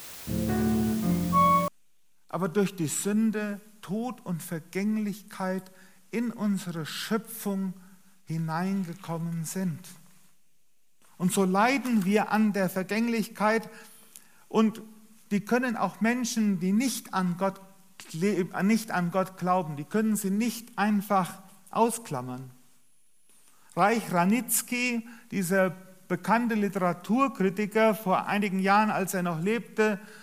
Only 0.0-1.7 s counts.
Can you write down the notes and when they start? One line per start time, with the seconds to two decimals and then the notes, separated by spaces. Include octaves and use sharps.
0.27 D2 A2 C#3 F3
0.48 B1 D3 A3 F#4
1.03 F1 G2 F3 D4
1.32 D5 C#6